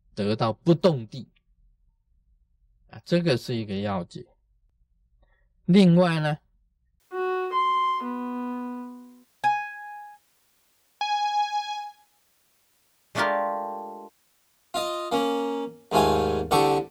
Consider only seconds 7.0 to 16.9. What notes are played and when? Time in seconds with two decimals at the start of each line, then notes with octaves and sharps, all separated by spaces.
7.13 F#4
7.53 C6
8.03 B3
9.44 G#5
11.01 G#5
13.15 G#3 A3 D4 F4 G4 A#4
14.74 F4 D#5
15.12 A#3 C#4
15.92 D#2 G#2 A3 F4 G#5
16.51 C2 D3 G4 A4 C#6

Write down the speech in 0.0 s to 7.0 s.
得到不动地啊，这个是一个要诀。另外呢，